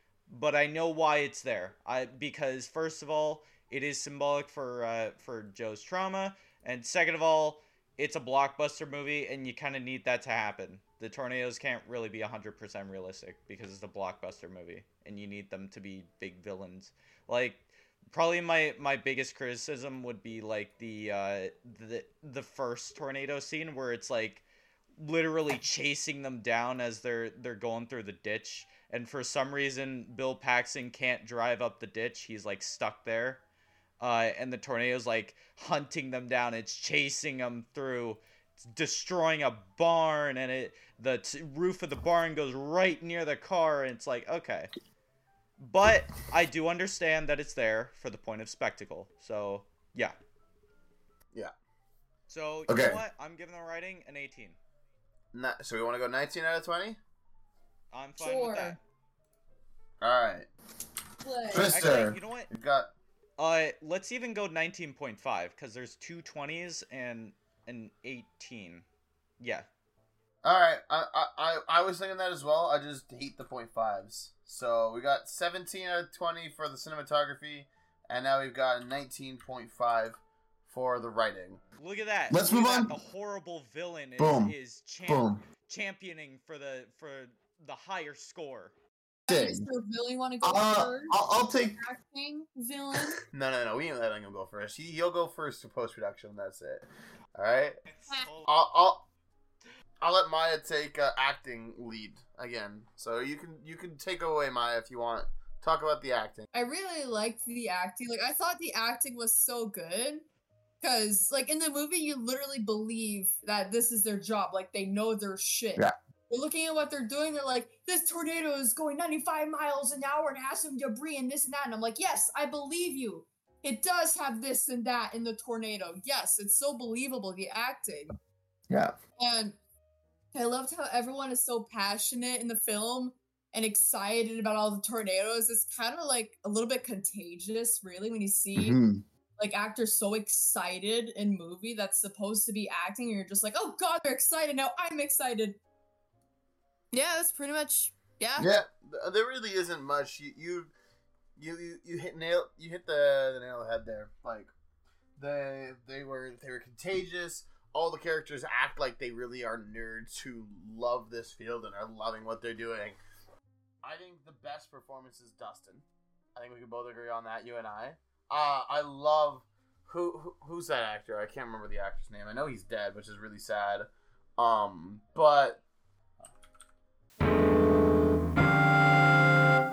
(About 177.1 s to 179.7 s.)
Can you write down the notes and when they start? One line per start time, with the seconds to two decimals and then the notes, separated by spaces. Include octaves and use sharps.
177.20 E2 G2 C#3 F3 G#3 A3
178.37 D3 F3 C4 C#4 G4 C5 F5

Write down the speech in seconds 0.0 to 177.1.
but I know why it's there. I because first of all, it is symbolic for uh, for Jo's trauma, and second of all, it's a blockbuster movie, and you kind of need that to happen. The tornadoes can't really be 100% realistic because it's a blockbuster movie, and you need them to be big villains. Like, probably my my biggest criticism would be like the uh, the the first tornado scene where it's like literally chasing them down as they're they're going through the ditch. And for some reason Bill Paxton can't drive up the ditch. He's like stuck there. Uh, and the tornado's like hunting them down. It's chasing them through destroying a barn and it the t- roof of the barn goes right near the car and it's like okay but I do understand that it's there for the point of spectacle so yeah Yeah. so you Okay. know what I'm giving the writing an 18 Na- so we want to go 19 out of 20? I'm fine Sure. with that Alright. Play. Twister. Actually, you know what? We've got. Uh, let's even go 19.5 because there's two 20s and an 18. Yeah. Alright, I, I, I, I was thinking that as well. I just hate the point fives. So we got 17 out of 20 for the cinematography, and now we've got 19.5 for the writing. Look at that. Let's Look move on. The horrible villain is, Boom. is champ- Boom. championing for the for the higher score. Dang. Mr. Villain want to go Uh, first? I'll, I'll take. Acting villain. No, no, no, we ain't letting him go first. He, he'll go first to post production. That's it. Alright? Oh, I'll, I'll, I'll let Maya take uh, acting lead again. So you can you can take away Maya if you want. Talk about the acting. I really liked the acting. Like I thought the acting was so good. Cause like in the movie you literally believe that this is their job. Like they know their shit. Yeah. They're looking at what they're doing, they're like, this tornado is going 95 miles an hour and has some debris and this and that. And I'm like, yes, I believe you. It does have this and that in the tornado. Yes, it's so believable, the acting. Yeah. And I loved how everyone is so passionate in the film and excited about all the tornadoes. It's kind of like a little bit contagious, really, when you see Mhm. like actors so excited in movie that's supposed to be acting, and you're just like, oh god, they're excited now. I'm excited. Yeah, that's pretty much yeah. Yeah, there really isn't much. You you you you, hit nail you hit the, the nail on the head there. Like they they were they were contagious. All the characters act like they really are nerds who love this field and are loving what they're doing. I think the best performance is Dustin. I think we can both agree on that, you and I. Uh, I love who, who who's that actor? I can't remember the actor's name. I know he's dead, which is really sad. Um, but